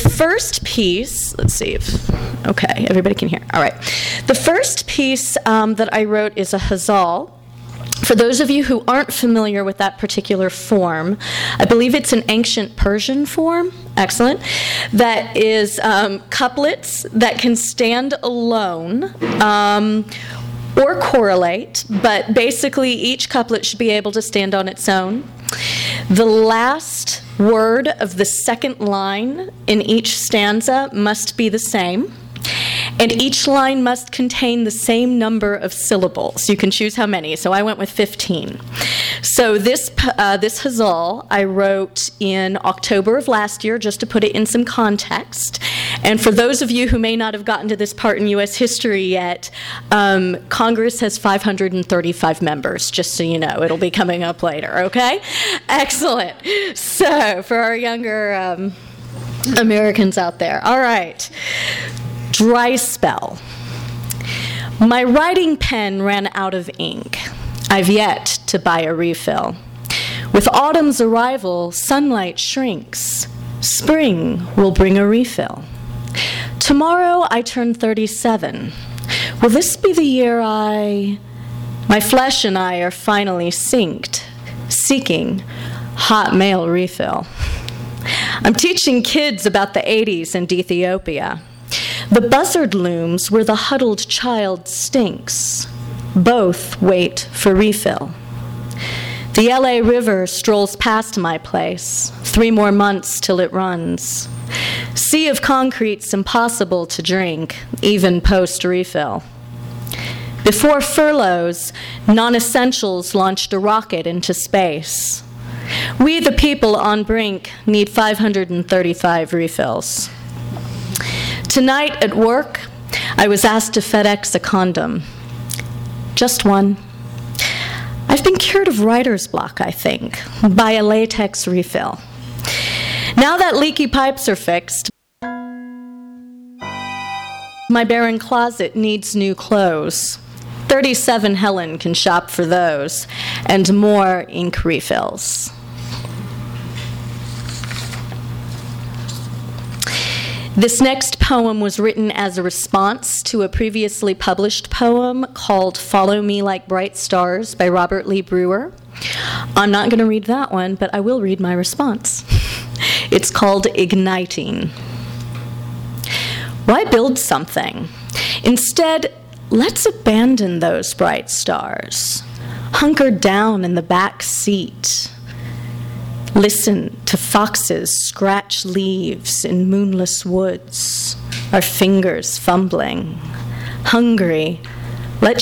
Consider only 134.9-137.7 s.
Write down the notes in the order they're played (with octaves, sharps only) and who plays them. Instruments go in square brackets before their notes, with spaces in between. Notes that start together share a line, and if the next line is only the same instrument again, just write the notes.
[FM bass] B3 [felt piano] F5 B5 G#6
[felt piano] G1 [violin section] G5 D#6 [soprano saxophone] B5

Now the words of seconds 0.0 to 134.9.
first piece, let's see if, okay, everybody can hear. All right. The first piece um, that I wrote is a ghazal. For those of you who aren't familiar with that particular form, I believe it's an ancient Persian form, excellent, that is um, couplets that can stand alone. Um, or correlate, but basically each couplet should be able to stand on its own. The last word of the second line in each stanza must be the same and each line must contain the same number of syllables. You can choose how many. So I went with 15. So this uh, this ghazal I wrote in October of last year, just to put it in some context. And for those of you who may not have gotten to this part in U.S. history yet, um, Congress has 535 members. Just so you know, it'll be coming up later. Okay, excellent. So for our younger. Um, Americans out there. All right. Dry spell. My writing pen ran out of ink. I've yet to buy a refill. With autumn's arrival, sunlight shrinks. Spring will bring a refill. Tomorrow I turn 37. Will this be the year I. My flesh and I are finally synced, seeking hot mail refill. I'm teaching kids about the 80s and Ethiopia. The buzzard looms where the huddled child stinks. Both wait for refill. The LA River strolls past my place, three more months till it runs. Sea of concrete's impossible to drink, even post refill. Before furloughs, non essentials launched a rocket into space. We, the people on Brink, need 535 refills. Tonight at work, I was asked to FedEx a condom. Just one. I've been cured of writer's block, I think, by a latex refill. Now that leaky pipes are fixed,